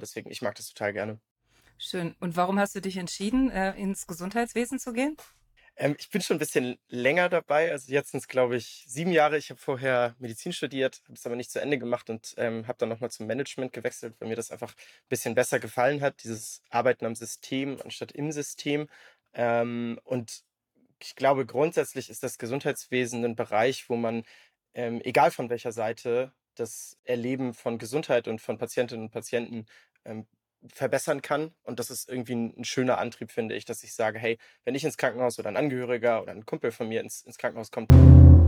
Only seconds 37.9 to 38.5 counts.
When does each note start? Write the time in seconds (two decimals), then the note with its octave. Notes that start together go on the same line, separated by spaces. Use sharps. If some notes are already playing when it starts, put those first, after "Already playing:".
Already playing: E2 C3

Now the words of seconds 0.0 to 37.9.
Deswegen, ich mag das total gerne. Schön. Und warum hast du dich entschieden, äh, ins Gesundheitswesen zu gehen? Ähm, ich bin schon ein bisschen länger dabei. Also jetzt sind es, glaube ich, sieben Jahre. Ich habe vorher Medizin studiert, habe es aber nicht zu Ende gemacht und ähm, habe dann nochmal zum Management gewechselt, weil mir das einfach ein bisschen besser gefallen hat, dieses Arbeiten am System anstatt im System. Ähm, und ich glaube, grundsätzlich ist das Gesundheitswesen ein Bereich, wo man, ähm, egal von welcher Seite, das Erleben von Gesundheit und von Patientinnen und Patienten ähm, verbessern kann. Und das ist irgendwie ein, ein, schöner Antrieb, finde ich, dass ich sage, hey, wenn ich ins Krankenhaus oder ein Angehöriger oder ein Kumpel von mir ins, ins Krankenhaus kommt,